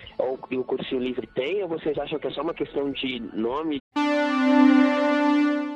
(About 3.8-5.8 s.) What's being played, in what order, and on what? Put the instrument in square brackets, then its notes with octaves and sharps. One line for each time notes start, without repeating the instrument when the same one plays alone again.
[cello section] C4 [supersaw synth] D4